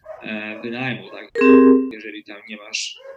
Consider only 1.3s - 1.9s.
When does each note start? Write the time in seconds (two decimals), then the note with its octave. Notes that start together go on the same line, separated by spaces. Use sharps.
1.35 A#4
1.38 G#4
1.41 C4
1.44 G4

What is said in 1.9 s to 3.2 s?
Jeżeli tam nie masz